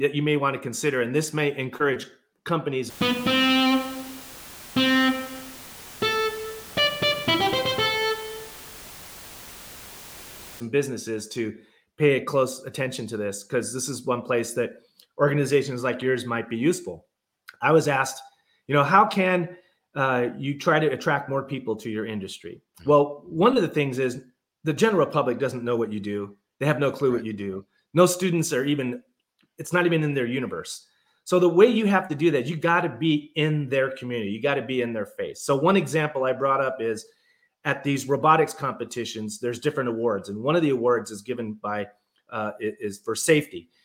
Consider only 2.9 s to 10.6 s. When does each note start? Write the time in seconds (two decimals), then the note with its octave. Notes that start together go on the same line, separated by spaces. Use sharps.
3.02 B3
3.27 C4
4.77 C4
6.03 A4
6.78 D5
7.03 D5
7.28 E4
7.41 G4
7.53 C5
7.66 C5
7.79 A4